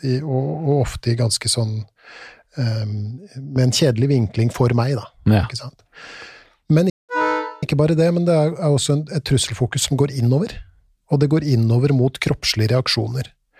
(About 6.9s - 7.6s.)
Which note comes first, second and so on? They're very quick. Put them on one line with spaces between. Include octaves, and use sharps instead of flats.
B4 D#4 A4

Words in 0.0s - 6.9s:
I, og, og ofte i ganske sånn um, Med en kjedelig vinkling for meg, da. Ja. Ikke sant? Men